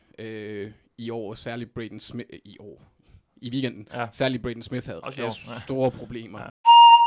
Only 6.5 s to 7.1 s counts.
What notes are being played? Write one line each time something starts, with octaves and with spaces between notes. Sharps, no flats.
A#5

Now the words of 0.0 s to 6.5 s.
øh, i år, særligt Braden Smith, øh, i år, i weekenden, Ja. særligt Braden Smith havde Også år, ja. store problemer Ja.